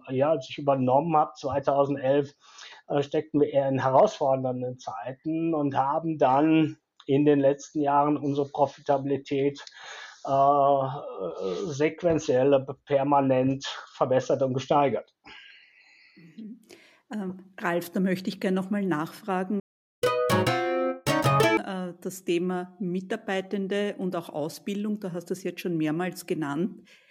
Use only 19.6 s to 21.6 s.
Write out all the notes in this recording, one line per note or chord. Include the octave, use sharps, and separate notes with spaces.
B4 D#5
G#2 F#3
C4 F4 F#4
D3 C#4 D#4
F#2 C#3 D#5
E4 A4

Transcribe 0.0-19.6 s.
ja, als ich übernommen habe, 2011, äh, steckten wir eher in herausfordernden Zeiten und haben dann in den letzten Jahren unsere Profitabilität äh, sequenziell permanent verbessert und gesteigert. Mhm. Ähm, Ralf, da möchte ich gerne nochmal nachfragen,